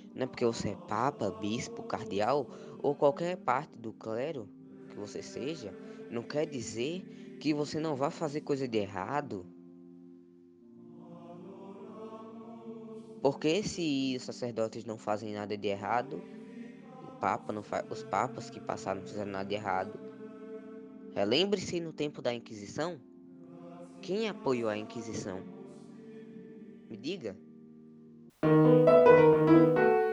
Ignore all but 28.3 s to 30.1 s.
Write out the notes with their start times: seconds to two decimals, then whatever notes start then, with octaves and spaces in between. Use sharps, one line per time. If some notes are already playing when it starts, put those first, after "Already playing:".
28.43 D#3
28.65 B3
28.87 B3 E5
29.06 D#3 B4
29.18 A#4
29.33 D#3
29.47 E4
29.54 B3
29.76 A3 F#4